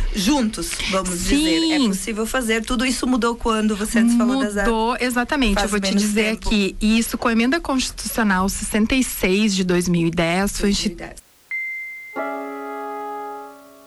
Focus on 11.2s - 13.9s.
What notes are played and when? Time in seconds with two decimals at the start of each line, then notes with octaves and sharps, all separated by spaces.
11.51 C7
12.16 C#4 G#4 D5 E5